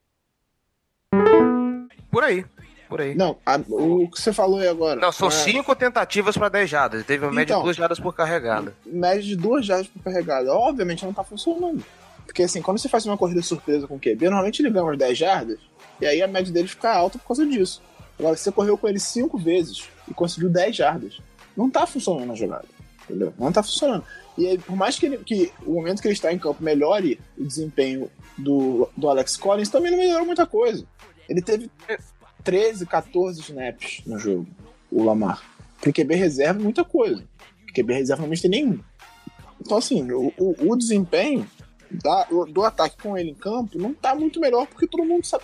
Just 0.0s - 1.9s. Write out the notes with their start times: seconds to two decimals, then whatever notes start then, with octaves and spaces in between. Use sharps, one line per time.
1.13 G3
1.19 G#4
1.26 A4
1.33 E4
1.40 B3